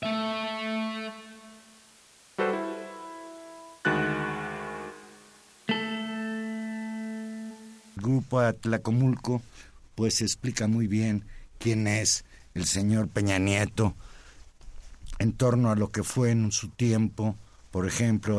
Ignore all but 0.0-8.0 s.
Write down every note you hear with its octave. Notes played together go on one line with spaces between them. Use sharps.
A3 E5
G3 F#4 A4 B4 C5
E4
D2 D#3 G#3 F#4 F#6 A6
A3 A4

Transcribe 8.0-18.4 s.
grupo Atlacomulco, pues se explica muy bien quién es el señor Peña Nieto en torno a lo que fue en su tiempo, por ejemplo,